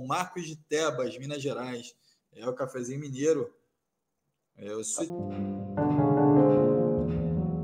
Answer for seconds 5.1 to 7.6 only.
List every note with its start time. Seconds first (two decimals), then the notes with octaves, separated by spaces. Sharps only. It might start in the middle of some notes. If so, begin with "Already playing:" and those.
Already playing: F3
5.18 G2
5.38 G3
5.59 G2
5.77 B2 D3 D4
5.98 C#3 G#3 C#4
6.17 B2 D3 D4
6.37 G#3 C4
6.57 A#2
6.77 F3
6.97 E2
7.17 E2
7.37 F#3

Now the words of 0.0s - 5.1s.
Marcos de Tebas, Minas Gerais. É o cafezinho mineiro. É, o